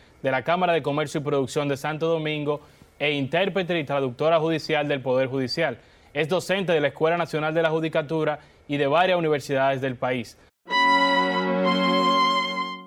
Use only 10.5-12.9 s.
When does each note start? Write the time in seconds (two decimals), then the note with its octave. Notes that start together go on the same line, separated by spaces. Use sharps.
10.69 F#3 A#3 C#4 B5
11.65 C6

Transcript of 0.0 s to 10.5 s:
de la Cámara de Comercio y Producción de Santo Domingo e intérprete y traductora judicial del Poder Judicial. Es docente de la Escuela Nacional de la Judicatura y de varias universidades del país.